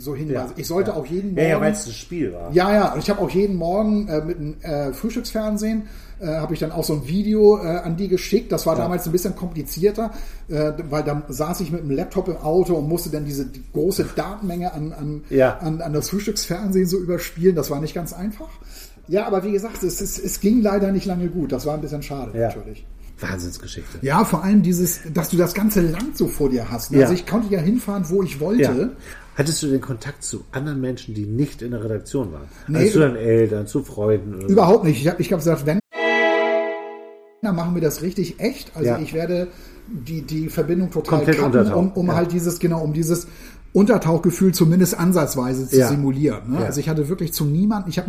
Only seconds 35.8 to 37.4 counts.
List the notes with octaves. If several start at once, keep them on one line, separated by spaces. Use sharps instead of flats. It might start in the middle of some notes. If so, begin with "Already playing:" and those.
A#3 E4 G#4 E5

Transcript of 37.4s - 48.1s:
dann machen wir das richtig echt. Also ja. ich werde die, die Verbindung total Komplett cutten, um, um halt dieses, genau, um dieses Untertauchgefühl zumindest ansatzweise zu ja. simulieren. Ne? Ja. Also ich hatte wirklich zu niemand, ich habe